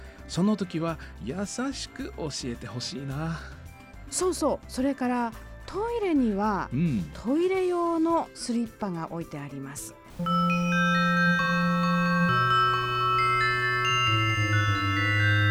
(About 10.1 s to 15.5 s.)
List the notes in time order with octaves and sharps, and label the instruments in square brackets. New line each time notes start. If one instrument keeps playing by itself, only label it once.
[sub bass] F3
[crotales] E6
D#7
G6
A#6
G6
[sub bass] F3 [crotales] C#6
[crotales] C#6
C#6
C#6
[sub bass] B2 [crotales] E6
[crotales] E6
C#6
C#6
C7
A6
A6
F7
[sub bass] A2 [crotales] C7
[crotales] C7
[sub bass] G#2
[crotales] F#6
[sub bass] G2
[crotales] A6
[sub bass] G#2 [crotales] B6
[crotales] G6